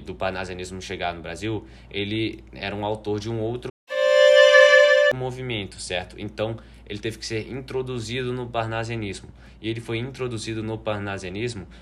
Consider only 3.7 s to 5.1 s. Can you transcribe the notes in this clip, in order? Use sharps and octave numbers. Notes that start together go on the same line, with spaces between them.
C5 D5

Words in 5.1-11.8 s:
movimento, certo? Então, ele teve que ser introduzido no parnasianismo. E ele foi introduzido no parnasianismo